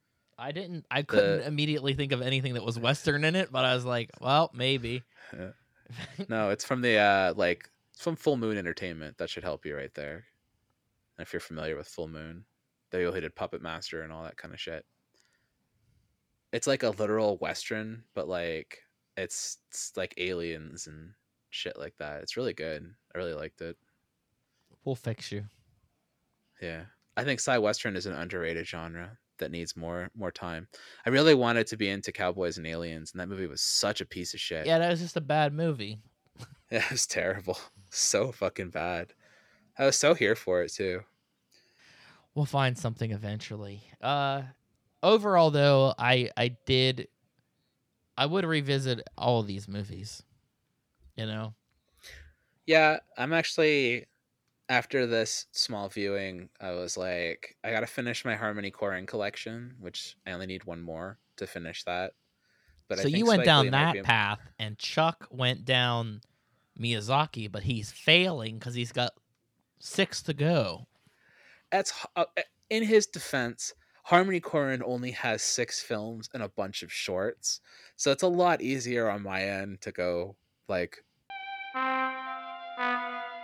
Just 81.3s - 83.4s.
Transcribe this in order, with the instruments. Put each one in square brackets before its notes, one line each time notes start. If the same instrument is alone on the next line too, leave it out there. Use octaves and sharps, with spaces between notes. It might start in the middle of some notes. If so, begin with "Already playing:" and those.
Already playing: [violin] G5
[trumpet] C4 [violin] G5
[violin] F5
[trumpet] B3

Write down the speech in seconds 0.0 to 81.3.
I didn't. I couldn't The- immediately think of anything that was western in it, but I was like, well, maybe. Yeah. No, it's from the uh like it's from Full Moon Entertainment. That should help you right there. If you're familiar with Full Moon, they all did Puppet Master and all that kind of shit. It's like a literal western, but like it's, it's like aliens and shit like that. It's really good. I really liked it. we'll fix you. Yeah. I think sci western is an underrated genre that needs more more time. I really wanted to be into cowboys and aliens, and that movie was such a piece of shit. Yeah, that was just a bad movie. It was terrible. So fucking bad. I was so here for it too. We'll find something eventually. Uh overall though, I I did I would revisit all of these movies. You know? Yeah, I'm actually after this small viewing, I was like, I gotta finish my Harmony Korine collection, which I only need one more to finish that. But I so you went Spike down Lee that path and Chuck went down Miyazaki, but he's failing cuz he's got 6 to go. That's uh, in his defense, Harmony Korine only has six films and a bunch of shorts, so it's a lot easier on my end to go like